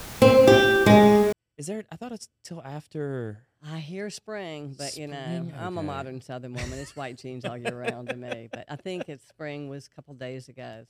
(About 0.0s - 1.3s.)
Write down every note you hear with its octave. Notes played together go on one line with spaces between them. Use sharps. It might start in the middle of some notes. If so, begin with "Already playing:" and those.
C4
G4
G#3